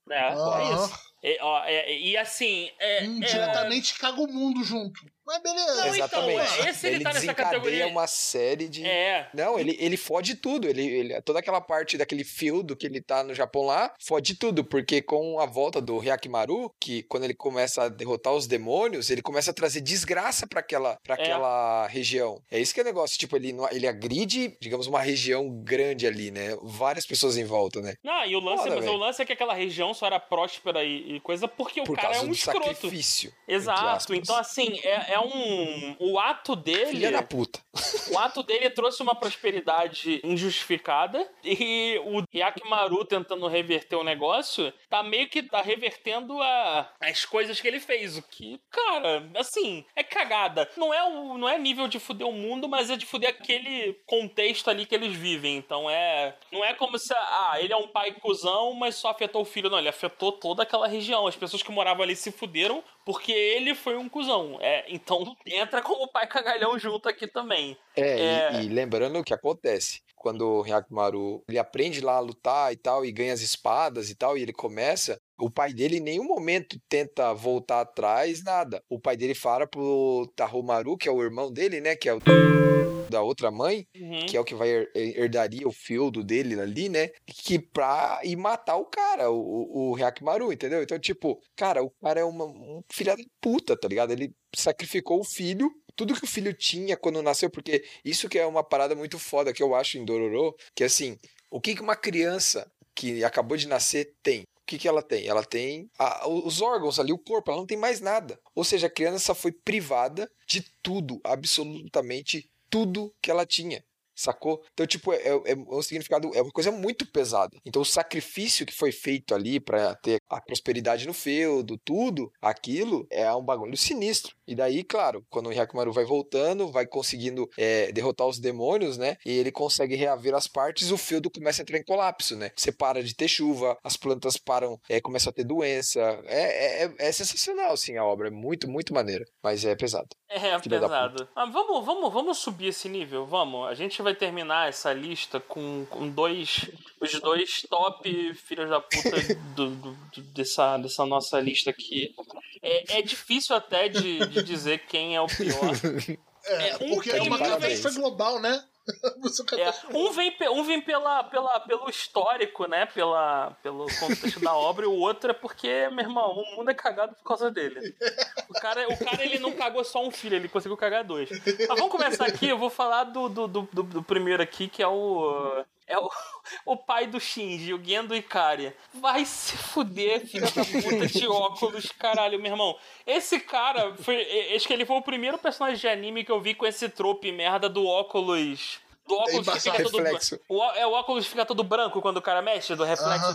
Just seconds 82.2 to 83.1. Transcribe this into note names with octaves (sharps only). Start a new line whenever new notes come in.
D3 E3 C5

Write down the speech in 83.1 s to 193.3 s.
da outra mãe, Uhum. que é o que vai her- herdaria o feudo dele ali, né, que pra ir matar o cara, o, o, o Hyakumaru, entendeu? Então, tipo, cara, o cara é uma, um filho da puta, tá ligado? Ele sacrificou o filho, tudo que o filho tinha quando nasceu, porque isso que é uma parada muito foda que eu acho em Dororo, que assim, o que uma criança que acabou de nascer tem? O que, que ela tem? Ela tem a- os órgãos ali, o corpo, ela não tem mais nada. Ou seja, a criança foi privada de tudo, absolutamente tudo que ela tinha. Sacou? Então, tipo, é, é um significado, é uma coisa muito pesada. Então, o sacrifício que foi feito ali pra ter a prosperidade no feudo, tudo, aquilo é um bagulho sinistro. E daí, claro, quando o Hyakumaru vai voltando, vai conseguindo é, derrotar os demônios, né? E ele consegue reaver as partes, o feudo começa a entrar em colapso, né? Você para de ter chuva, as plantas param, é, começam a ter doença. É, é, é sensacional, assim, a obra. É muito, muito maneira. Mas é pesado. É, Filha da pesado. Mas vamos, vamos, vamos subir esse nível, vamos. A gente vai terminar essa lista com, com dois. Os dois top filhos da puta do, do- do- dessa, dessa nossa lista aqui. É, é difícil até de, de dizer quem é o pior. É, É, um porque é uma vez. global, né? É, um vem, um vem pela, pela, pelo histórico, né? Pela, pelo contexto da obra, e o outro é porque, meu irmão, o mundo é cagado por causa dele. O cara, o cara ele não cagou só um filho, ele conseguiu cagar dois. Mas vamos começar aqui, eu vou falar do, do, do, do- do primeiro aqui, que é o. É o, o pai do Shinji, o Gendo Ikari. Vai se fuder, filha da puta de óculos, caralho, meu irmão. Esse cara, foi, acho que ele foi o primeiro personagem de anime que eu vi com esse trope merda do óculos do óculos que embaçado. fica todo Reflexo. o, ó- é o óculos fica todo branco quando o cara mexe, do reflexo Aham.